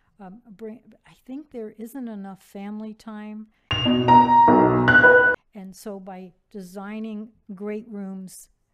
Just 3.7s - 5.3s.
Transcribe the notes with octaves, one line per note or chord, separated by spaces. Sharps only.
F7
B2
A#5
B1
F#6
B4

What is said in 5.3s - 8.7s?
and so by designing great rooms,